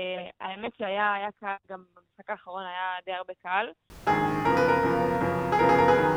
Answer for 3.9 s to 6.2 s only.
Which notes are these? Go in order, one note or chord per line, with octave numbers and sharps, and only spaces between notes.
A#1 G#2 D#3 G#4
F#2 C#3 F3 B3 A#4
B4
A#4
F#2 C#3 F3 B3
F#2 C#3 F3 B3
G#4
F#2 C#3 F3 B3 A#4
G#4
A#4
G#4 B4
D#3 F#3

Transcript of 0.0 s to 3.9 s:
האמת שהיה קהל, גם במשחק האחרון היה די הרבה קהל,